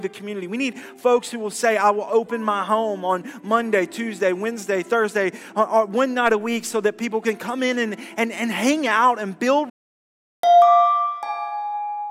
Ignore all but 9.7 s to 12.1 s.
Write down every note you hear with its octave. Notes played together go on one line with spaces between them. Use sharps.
F5
D6
G#5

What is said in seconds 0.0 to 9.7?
the community. We need folks who will say, I will open my home on Monday, Tuesday, Wednesday, Thursday, or uh, uh, one night a week so that people can come in and, and, and hang out and build